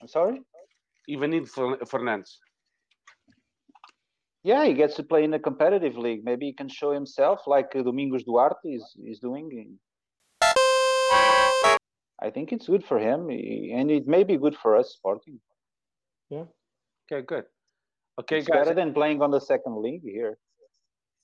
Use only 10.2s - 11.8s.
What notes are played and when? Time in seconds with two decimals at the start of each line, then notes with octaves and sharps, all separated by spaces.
10.42 E5 F5 A5
10.56 C5
11.11 C#5 G5 B5
11.64 G#4 A#4 C#5 E5